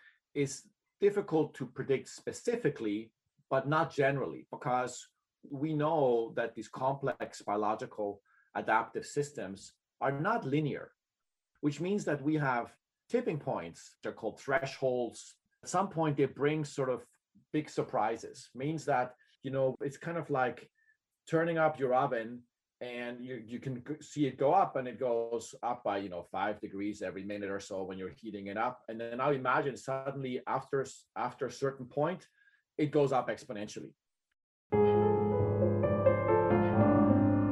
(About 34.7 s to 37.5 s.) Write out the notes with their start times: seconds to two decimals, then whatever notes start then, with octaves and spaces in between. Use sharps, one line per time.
34.72 G#2 G#4
34.94 F3
35.02 A4
35.17 G#2
35.31 B4
35.39 G#1
35.61 F3 C5
35.83 G#1 D5
36.05 F3 C5
36.28 F3 A4
36.50 G#2 F4
36.72 A1
36.80 D4
36.95 G#2
37.10 C4
37.17 A1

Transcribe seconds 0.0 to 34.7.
Is difficult to predict specifically, but not generally, because we know that these complex biological adaptive systems are not linear, which means that we have tipping points. They're called thresholds. At some point, they bring sort of big surprises, means that, you know, it's kind of like turning up your oven and you, you can see it go up and it goes up by you know five degrees every minute or so when you're heating it up and then now imagine suddenly after after a certain point it goes up exponentially